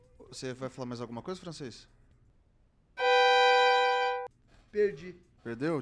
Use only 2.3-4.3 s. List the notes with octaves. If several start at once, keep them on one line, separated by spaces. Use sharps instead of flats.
B4 G5